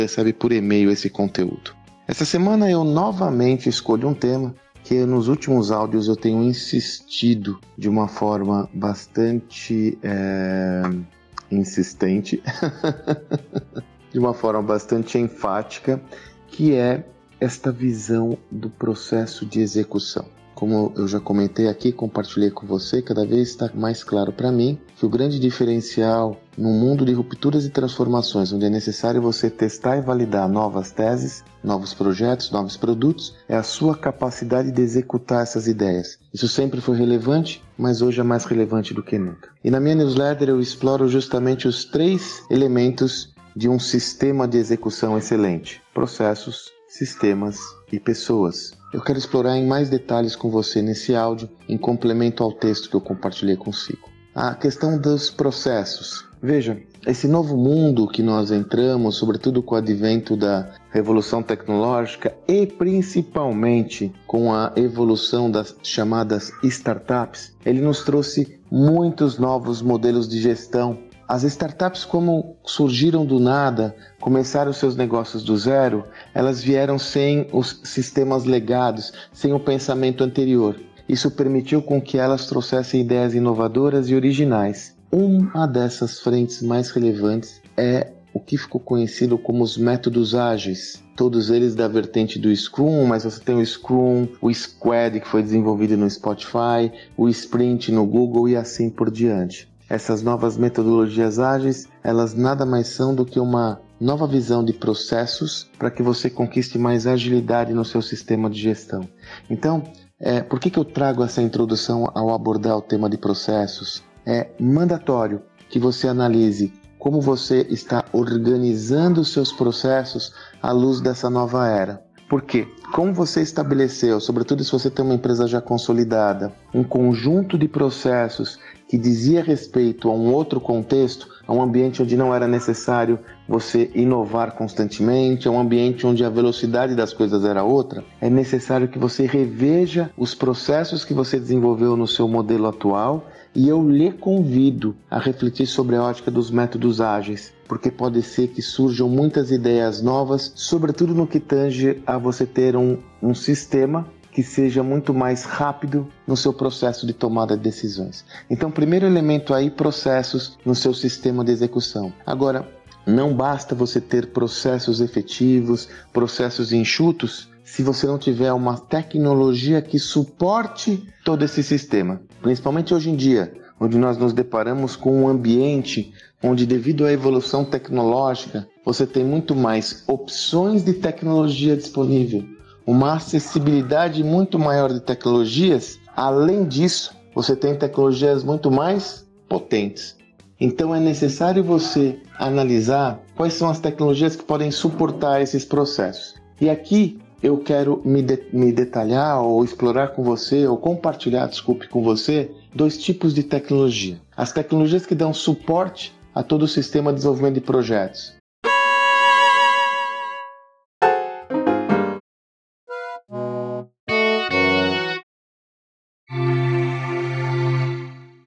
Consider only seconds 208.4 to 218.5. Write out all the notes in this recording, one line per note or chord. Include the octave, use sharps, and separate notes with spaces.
C#5 B5
F#4 G#4 A4 C5 F#5 A5
C4 D#4
G#2 C4 F4 G#4
G2 G3 G#3 A#3
B4 F5
B2 G#3
A3 F#4 D#5
F#2 E3 F#3 F#4
C3 F4 A5 D6 B6 C#7